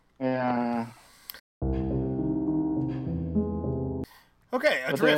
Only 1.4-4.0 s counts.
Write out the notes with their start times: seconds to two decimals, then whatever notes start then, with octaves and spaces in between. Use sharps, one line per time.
1.62 C2
1.91 C3
2.18 D#3
2.47 D#3
2.76 C3
3.07 E2
3.35 G#3
3.64 C3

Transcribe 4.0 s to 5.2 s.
Okay, But Adrift.